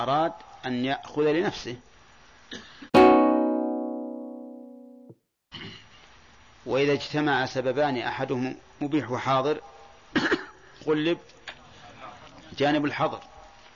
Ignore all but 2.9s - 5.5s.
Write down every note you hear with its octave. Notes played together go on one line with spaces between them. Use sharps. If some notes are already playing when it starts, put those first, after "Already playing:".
B3 C#4 D#4 F#4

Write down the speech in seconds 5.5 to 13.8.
وإذا اجتمع سببان أحدهم مبيح وحاضر قلب جانب الحظر